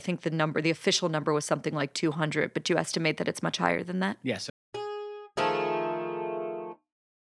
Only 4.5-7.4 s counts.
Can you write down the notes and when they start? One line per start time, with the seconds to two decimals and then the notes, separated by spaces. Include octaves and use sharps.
4.74 G#4
5.37 D#3 F3 A3 G#4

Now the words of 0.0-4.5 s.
think the number, the official number was something like 200, but do you estimate that it's much higher than that? Yes,